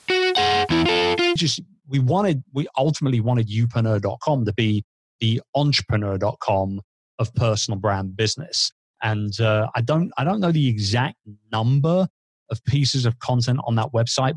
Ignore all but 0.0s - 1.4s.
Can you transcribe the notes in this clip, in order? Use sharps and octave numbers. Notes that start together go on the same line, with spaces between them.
F#4
G#4 F#5
E2 E4
F4 A4
F4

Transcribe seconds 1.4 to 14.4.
just we wanted we ultimately wanted youpreneur.com to be the entrepreneur.com of personal brand business. And uh, I don't I don't know the exact number of pieces of content on that website,